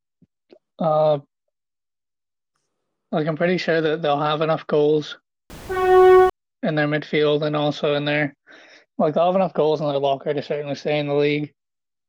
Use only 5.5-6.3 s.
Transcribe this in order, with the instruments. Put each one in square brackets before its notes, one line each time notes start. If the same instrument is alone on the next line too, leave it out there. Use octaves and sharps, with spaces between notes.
[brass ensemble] F#4